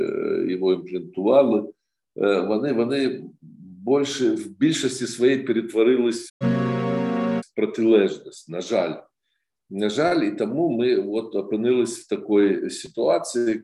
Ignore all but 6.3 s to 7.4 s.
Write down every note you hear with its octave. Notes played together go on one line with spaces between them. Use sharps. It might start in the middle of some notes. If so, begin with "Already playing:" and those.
C3 F#3 A#3 C#5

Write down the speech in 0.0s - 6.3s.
його імплементували, вони вони більше в більшості своїй перетворились